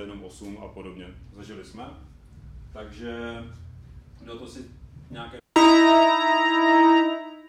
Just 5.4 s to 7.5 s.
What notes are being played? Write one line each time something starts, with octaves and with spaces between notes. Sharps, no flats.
D#4 E4 A#5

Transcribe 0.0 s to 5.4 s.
jenom 8 a podobně. Zažili jsme. Takže do to si nějaké